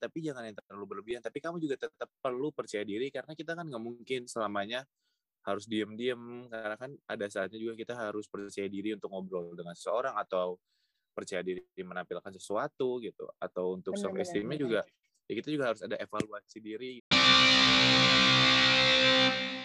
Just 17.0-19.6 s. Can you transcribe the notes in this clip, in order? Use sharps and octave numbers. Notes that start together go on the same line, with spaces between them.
C4 D5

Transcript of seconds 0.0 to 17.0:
tapi jangan yang terlalu berlebihan. Tapi kamu juga tetap perlu percaya diri karena kita kan nggak mungkin selamanya harus diem-diem karena kan ada saatnya juga kita harus percaya diri untuk ngobrol dengan seseorang atau percaya diri menampilkan sesuatu gitu atau untuk self esteemnya juga ya kita juga harus ada evaluasi diri